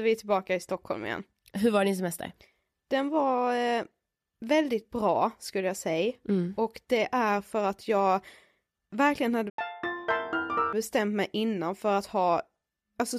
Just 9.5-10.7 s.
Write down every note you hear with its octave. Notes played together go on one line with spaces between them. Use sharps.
F5 A5
F4 A6
A#4 E5 A5 C6 G6
E4 F6
D6
A#4 E6